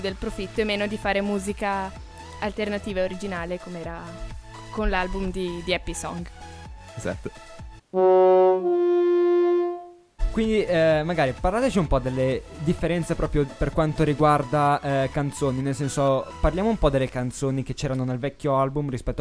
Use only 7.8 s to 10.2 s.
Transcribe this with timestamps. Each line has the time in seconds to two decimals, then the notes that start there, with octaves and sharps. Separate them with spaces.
7.95 F#3
8.62 F4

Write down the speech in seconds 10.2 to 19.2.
Quindi eh, magari parlateci un po' delle differenze proprio per quanto riguarda eh, canzoni, nel senso parliamo un po' delle canzoni che c'erano nel vecchio album rispetto